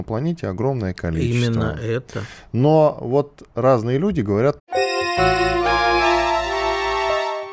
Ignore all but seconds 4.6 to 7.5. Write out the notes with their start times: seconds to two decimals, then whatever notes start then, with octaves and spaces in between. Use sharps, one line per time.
4.72 F4 G4 C5 F#5 A#6 D#7 E7
5.17 A1 F#4 C#5 E6
5.62 A#4 G#5 D6
5.98 E5 A5 A#5
6.47 G4 C#6
7.10 D#5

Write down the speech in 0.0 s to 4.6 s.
планете огромное количество. Именно это. Но вот разные люди говорят